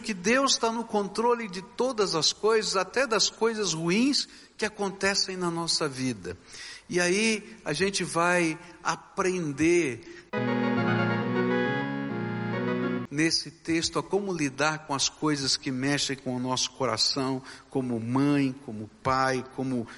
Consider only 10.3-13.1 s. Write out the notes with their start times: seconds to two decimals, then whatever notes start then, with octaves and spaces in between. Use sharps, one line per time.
10.33 B2 G#3 B4 D#5
10.47 A#4 C#5
10.63 A#4 C#5
10.77 A#2 F3 G#3 C#5 F5
10.87 D#5 F#5
10.99 C#5 F5
11.09 A#4 C#5
11.21 B2 F#3
11.35 F#4 A#4
11.50 G#4 B4
11.65 C#3 G#3
12.09 A#2 F3 G#3
12.53 B2 F#3 A#4 C#5
12.67 B4 D#5
12.82 C#4 F4